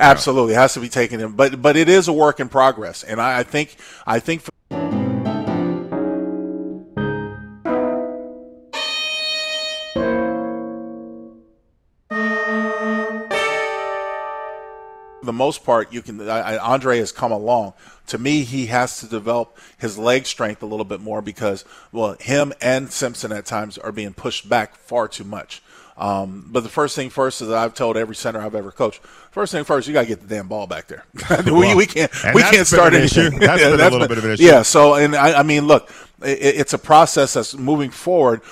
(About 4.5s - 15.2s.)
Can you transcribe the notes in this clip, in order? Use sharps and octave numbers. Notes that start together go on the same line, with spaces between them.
F#2 E3 F#3 D4
G#2 B2 C4
C#3 D#4 A4 E5 G5
C3 F3 B3 D4 E4 G4
F#3 C#4 D#4 E4 F#4 G#4
C#2 G#2 G#4 A#5 D#6 G6
B3 D#4 E4
D#5
A#3 E4 C5 C#5
A3 D#5
G4 A4 D5 D#5